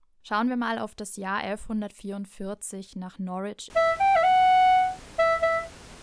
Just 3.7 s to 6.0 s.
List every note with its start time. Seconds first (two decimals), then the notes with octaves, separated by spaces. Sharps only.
3.76 E5
4.00 G5
4.16 E5
4.23 F#5
5.19 E5
5.42 E5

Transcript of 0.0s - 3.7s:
Schauen wir mal auf das Jahr 1144 nach Norwich